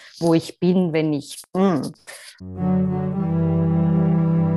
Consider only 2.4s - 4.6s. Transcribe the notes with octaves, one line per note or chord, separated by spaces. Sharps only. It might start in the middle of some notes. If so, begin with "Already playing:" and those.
Already playing: F#2
D3 F#3
D3 F#3
F#2 E3 G3
G2